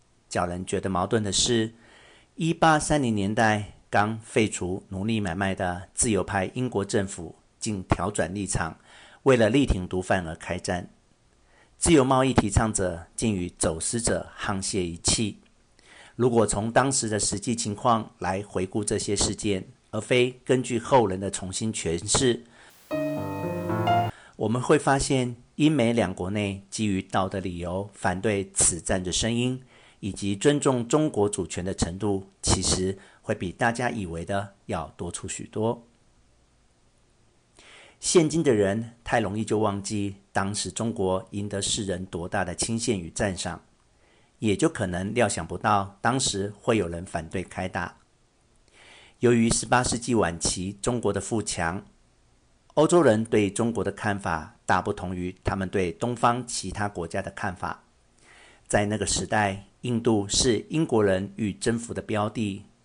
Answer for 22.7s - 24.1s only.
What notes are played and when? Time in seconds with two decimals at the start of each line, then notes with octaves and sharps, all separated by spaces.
22.91 D3 D#5
23.17 G2
23.43 F3
23.69 A2
23.87 F5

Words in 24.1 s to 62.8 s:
我们会发现，英美两国内基于道德理由反对此战的声音，以及尊重中国主权的程度，其实会比大家以为的要多出许多。现今的人太容易就忘记当时中国赢得世人多大的钦羡与赞赏，也就可能料想不到当时会有人反对开打。由于18世纪晚期中国的富强，欧洲人对中国的看法大不同于他们对东方其他国家的看法。在那个时代，印度是英国人欲征服的标的，